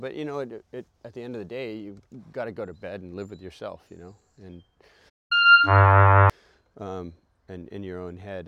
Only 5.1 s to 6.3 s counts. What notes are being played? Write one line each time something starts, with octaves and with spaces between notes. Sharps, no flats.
F6
G2